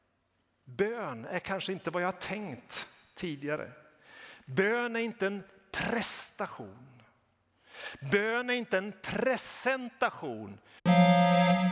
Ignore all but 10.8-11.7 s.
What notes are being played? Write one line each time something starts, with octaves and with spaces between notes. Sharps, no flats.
F3 F#3 F5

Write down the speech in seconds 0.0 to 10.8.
bön är kanske inte vad jag har tänkt tidigare. Bön är inte en prestation. Bön är inte en presentation